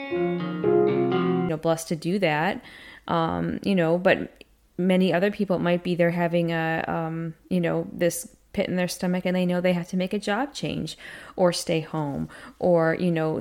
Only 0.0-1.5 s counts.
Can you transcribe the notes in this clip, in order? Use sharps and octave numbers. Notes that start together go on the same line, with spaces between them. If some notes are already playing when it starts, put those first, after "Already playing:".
Already playing: C#4
F4
F2
D#3
C2 F4 G#4
C3 F4
F3 F#4